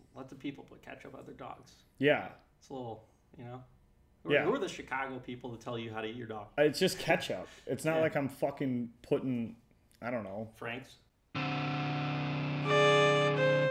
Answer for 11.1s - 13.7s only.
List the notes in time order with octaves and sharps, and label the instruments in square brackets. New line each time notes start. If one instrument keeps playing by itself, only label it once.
[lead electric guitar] D3 C4
[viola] G#4 D5
C5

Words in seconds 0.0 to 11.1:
let the people put ketchup on their dogs. Yeah, It's a little, you know. Who, Yeah. who are the Chicago people to tell you how to eat your dog? it's just ketchup. It's not Yeah. like I'm fucking putting. I don't know. Frank's.